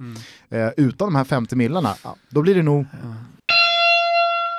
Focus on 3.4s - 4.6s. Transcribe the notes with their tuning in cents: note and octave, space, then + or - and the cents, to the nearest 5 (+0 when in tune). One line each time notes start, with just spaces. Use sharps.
F5 -35